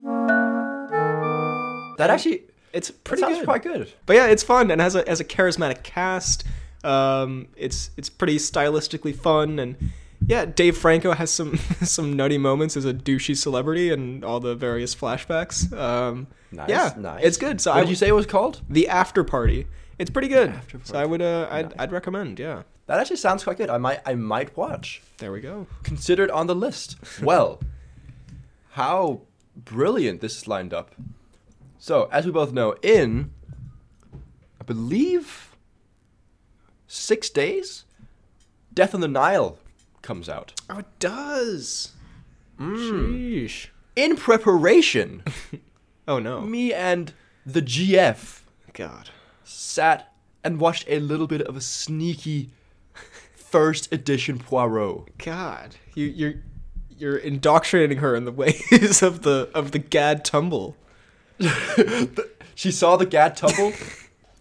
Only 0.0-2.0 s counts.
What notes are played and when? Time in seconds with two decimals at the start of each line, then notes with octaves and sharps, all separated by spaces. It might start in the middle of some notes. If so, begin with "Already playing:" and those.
0.01 A#3 C#4
0.28 E5 F#6
0.91 D#3 A4 G#5
1.22 B3 D6